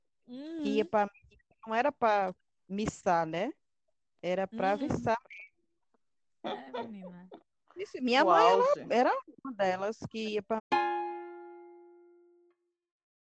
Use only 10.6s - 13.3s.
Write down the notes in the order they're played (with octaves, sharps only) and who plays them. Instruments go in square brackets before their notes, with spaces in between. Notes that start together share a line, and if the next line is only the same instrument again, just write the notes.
[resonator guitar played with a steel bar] F4 G#5